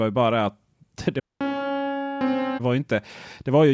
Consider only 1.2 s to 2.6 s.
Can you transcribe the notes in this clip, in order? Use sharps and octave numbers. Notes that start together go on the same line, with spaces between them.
C#4
C4